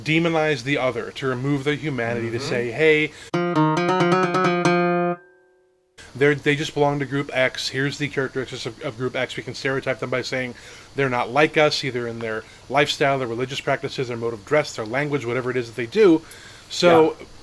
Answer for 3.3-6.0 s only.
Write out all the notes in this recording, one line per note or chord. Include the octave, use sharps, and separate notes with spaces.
F3
D#3
F3
F#3
F3
F#3
F3
F#3
F3
F3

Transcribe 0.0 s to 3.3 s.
demonize the other, to remove their humanity, to say, hey,